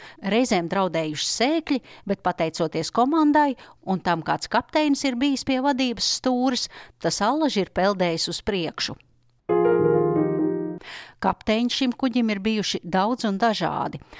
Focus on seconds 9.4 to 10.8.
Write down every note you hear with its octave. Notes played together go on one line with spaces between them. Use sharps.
F3 F4 G#4
A#4
F4 G#4
D#2
A#4
F4 G#4
F3
D#4 G4
F3 D#4 G4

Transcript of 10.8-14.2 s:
Kapteiņi šim kuģim ir bijuši daudz un dažādi,